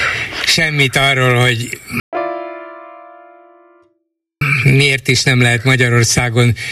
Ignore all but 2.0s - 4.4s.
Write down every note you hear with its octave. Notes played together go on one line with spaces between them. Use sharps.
E4 F4 D5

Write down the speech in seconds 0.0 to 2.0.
Semmit arról, hogy